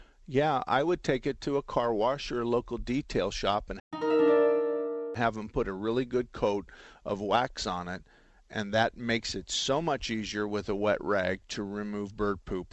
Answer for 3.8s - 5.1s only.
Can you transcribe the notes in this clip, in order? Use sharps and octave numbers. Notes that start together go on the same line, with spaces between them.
D#4
A#4
E5
D4
D5